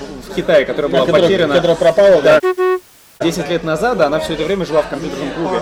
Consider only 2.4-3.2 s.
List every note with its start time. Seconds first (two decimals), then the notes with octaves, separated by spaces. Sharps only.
2.43 F#4
2.58 F#4